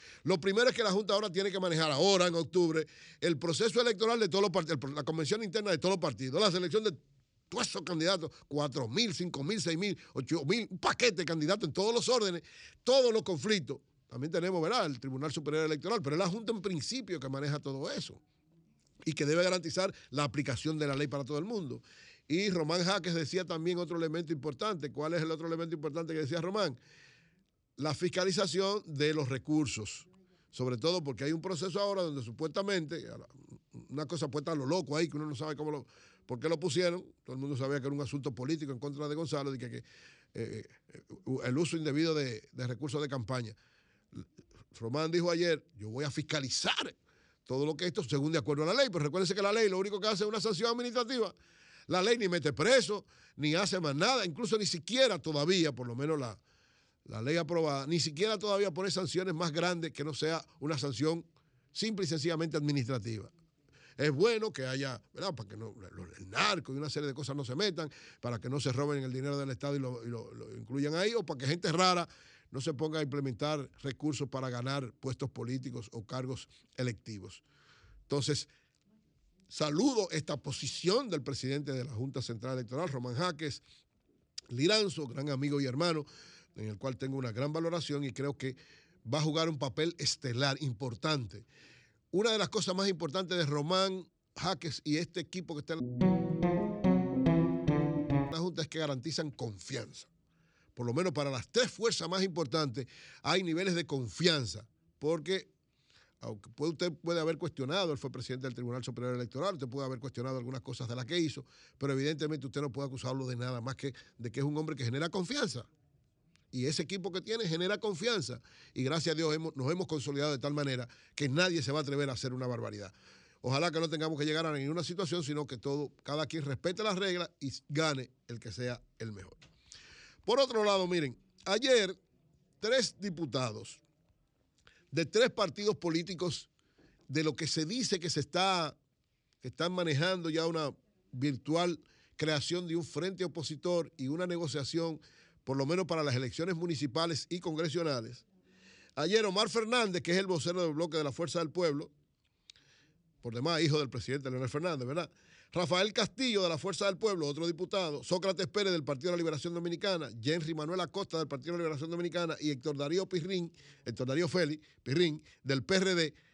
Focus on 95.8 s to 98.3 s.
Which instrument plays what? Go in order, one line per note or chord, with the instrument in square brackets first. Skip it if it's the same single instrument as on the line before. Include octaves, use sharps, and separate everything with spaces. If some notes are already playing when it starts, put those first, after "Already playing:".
Already playing: [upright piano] B2
[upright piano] E3 [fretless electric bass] F#3
[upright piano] E3
[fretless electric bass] F3
[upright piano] G#3
[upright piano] C3 [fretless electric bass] F#3
[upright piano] C4
[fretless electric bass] E3
[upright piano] F3
[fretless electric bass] D3 [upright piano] E3
[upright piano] D4
[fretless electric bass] C#3